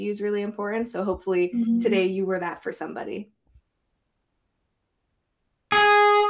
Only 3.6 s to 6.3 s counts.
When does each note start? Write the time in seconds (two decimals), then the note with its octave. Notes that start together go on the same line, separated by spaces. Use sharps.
5.72 G#4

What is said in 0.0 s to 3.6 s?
you is really important so hopefully mm-hmm. today you were that for somebody